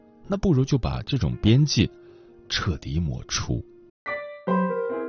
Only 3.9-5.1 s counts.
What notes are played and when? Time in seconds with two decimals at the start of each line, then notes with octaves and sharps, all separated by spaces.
4.06 D5 D6 B6
4.47 F#3 G4 C5 B5
4.69 A#4
4.89 C4 E4 G#4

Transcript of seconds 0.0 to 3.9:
那不如就把这种边界彻底抹除。